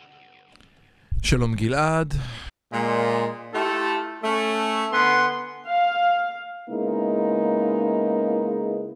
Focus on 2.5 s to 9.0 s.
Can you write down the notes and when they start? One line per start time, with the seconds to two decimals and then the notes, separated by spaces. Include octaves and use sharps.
2.73 A#2 G#3
3.54 A3 E4 F4 G4 A4
4.23 A3 C#4
4.92 D3 B3 B4 F#5 G#5 C6
5.65 F5
6.70 C#3 G#3 A#3 B3 D#4 E4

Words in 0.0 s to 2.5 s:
שלום גלעד.